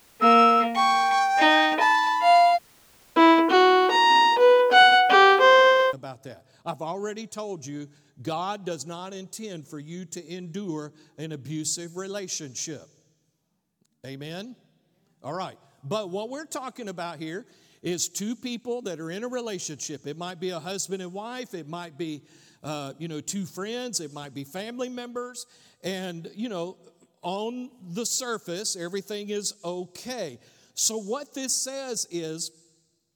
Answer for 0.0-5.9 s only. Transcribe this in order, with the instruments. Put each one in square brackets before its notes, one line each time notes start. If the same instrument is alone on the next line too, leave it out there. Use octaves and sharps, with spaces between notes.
[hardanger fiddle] A#3 [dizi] E6
[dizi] G5 [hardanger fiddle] C#6
[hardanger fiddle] D#4
[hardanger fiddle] A5 [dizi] B5
[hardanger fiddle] F5
[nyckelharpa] E4
F#4
A#5
B4
F#5
G4
C5